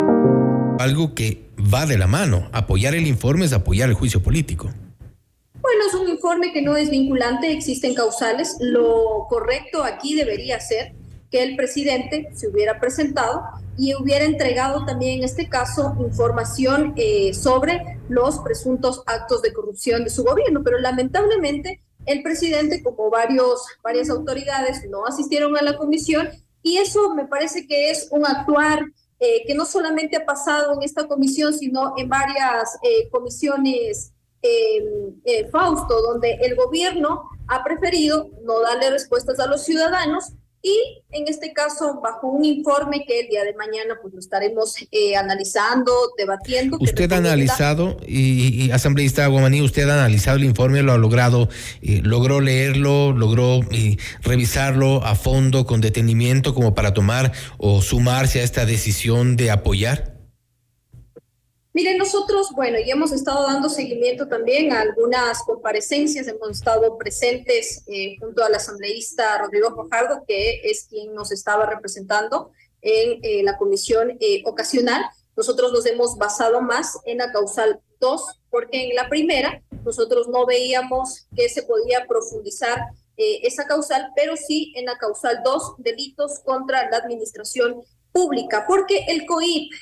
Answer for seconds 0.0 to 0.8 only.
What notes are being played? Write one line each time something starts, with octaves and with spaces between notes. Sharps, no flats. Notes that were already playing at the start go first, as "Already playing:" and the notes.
Already playing: G3 D#4
A#3
C3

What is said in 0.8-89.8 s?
algo que va de la mano. Apoyar el informe es apoyar el juicio político. Bueno, es un informe que no es vinculante, existen causales. Lo correcto aquí debería ser que el presidente se hubiera presentado y hubiera entregado también en este caso información eh, sobre los presuntos actos de corrupción de su gobierno. Pero lamentablemente el presidente, como varios, varias autoridades, no asistieron a la comisión y eso me parece que es un actuar eh, que no solamente ha pasado en esta comisión, sino en varias eh, comisiones eh, Fausto, donde el gobierno ha preferido no darle respuestas a los ciudadanos y en este caso bajo un informe que el día de mañana pues lo estaremos eh, analizando, debatiendo. Usted ha analizado, y, asambleísta Guamaní, usted ha analizado el informe, lo ha logrado, eh, logró leerlo, logró eh, revisarlo a fondo, con detenimiento, como para tomar o sumarse a esta decisión de apoyar. Miren, nosotros, bueno, y hemos estado dando seguimiento también a algunas comparecencias, hemos estado presentes eh, junto al asambleísta Rodrigo Fajardo, que es quien nos estaba representando en eh, la comisión eh, ocasional. Nosotros nos hemos basado más en la causal 2, porque en la primera nosotros no veíamos que se podía profundizar esa causal, pero sí en la causal 2, delitos contra la administración pública, porque el COIP,